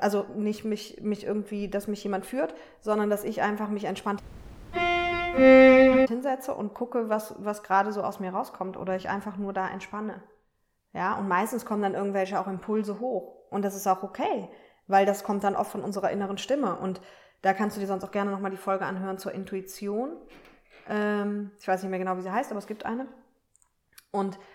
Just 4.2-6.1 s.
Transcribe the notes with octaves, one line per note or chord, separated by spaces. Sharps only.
F4
C4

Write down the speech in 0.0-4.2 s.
Also nicht mich, mich irgendwie, dass mich jemand führt, sondern dass ich einfach mich entspannt